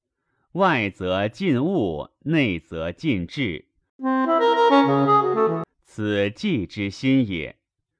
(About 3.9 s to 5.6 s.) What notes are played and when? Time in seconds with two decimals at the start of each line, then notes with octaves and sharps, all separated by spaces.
4.02 C4
4.26 E4
4.40 A#4
4.55 A#4
4.71 C#4
4.86 C#3
5.07 G#4
5.22 F#4
5.34 A3
5.48 E3